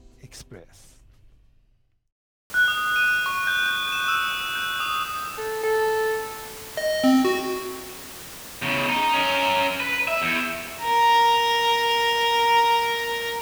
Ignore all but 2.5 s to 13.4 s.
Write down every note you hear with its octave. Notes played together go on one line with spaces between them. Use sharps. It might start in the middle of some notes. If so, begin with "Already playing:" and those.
F#6
D#6
D#7
C#6
G6
E7
E6
G6
D#6
A4
A4
D#5
C4
F#4
E2 C#3
D#4
C#4 A#4
B4
E5
E2
A#4 A#5